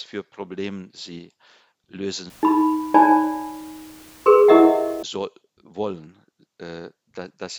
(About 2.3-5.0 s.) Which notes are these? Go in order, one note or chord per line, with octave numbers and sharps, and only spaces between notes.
D#4 B5
D#4 C#5 D5 G#5 A5 B5
G#4 A#4 B4 C6
E4 G4 A#4 D#5 E5 F#5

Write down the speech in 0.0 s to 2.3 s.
für Probleme sie lösen